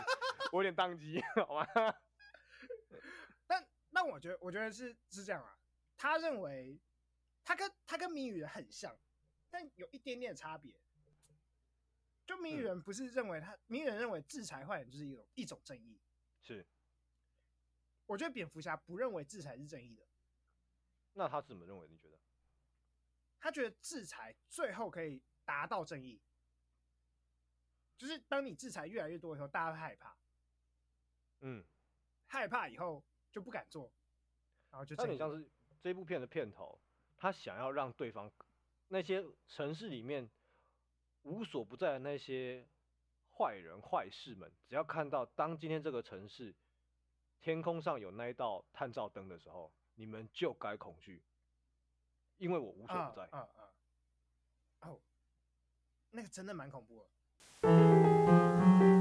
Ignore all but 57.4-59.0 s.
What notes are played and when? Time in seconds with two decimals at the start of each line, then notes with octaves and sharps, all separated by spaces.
57.63 E3 A4
57.78 G#4
57.91 G4
58.04 G#4
58.27 F3
58.58 F#3
58.80 G4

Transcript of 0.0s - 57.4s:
我有点宕机，好吗？但我觉得，我觉得是是这样啊。他认为他跟他跟谜语人很像，但有一点点差别。就谜语人不是认为他，谜语人认为制裁坏人就是一种一种正义。是。我觉得蝙蝠侠不认为制裁是正义的。那他是怎么认为？你觉得？他觉得制裁最后可以达到正义，就是当你制裁越来越多以后，大家会害怕。嗯。害怕以后。就不敢做，然后就有点像是这部片的片头，他想要让对方那些城市里面无所不在的那些坏人坏事们，只要看到当今天这个城市天空上有那一道探照灯的时候，你们就该恐惧，因为我无所不在。嗯嗯。哦，那个真的蛮恐怖的，